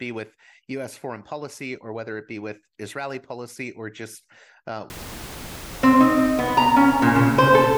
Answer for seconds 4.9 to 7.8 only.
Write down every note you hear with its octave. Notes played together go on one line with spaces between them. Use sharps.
C4
D#4
B3
A#5
C#4
A#2
C#3
C5
A4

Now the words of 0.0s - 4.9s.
be with U.S. foreign policy or whether it be with Israeli policy or just uh,